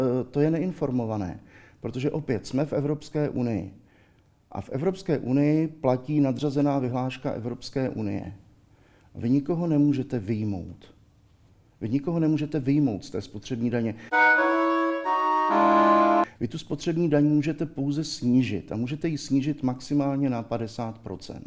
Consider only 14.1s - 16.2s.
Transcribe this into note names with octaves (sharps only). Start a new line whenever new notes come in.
D#4 B4 F#5
E4 C#5
D#4 F#4 A#5
G#3 D4 E4 F4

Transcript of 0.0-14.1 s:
to je neinformované, protože opět jsme v Evropské unii. A v Evropské unii platí nadřazená vyhláška Evropské unie. Vy nikoho nemůžete vyjmout. Vy nikoho nemůžete vyjmout z té spotřební daně.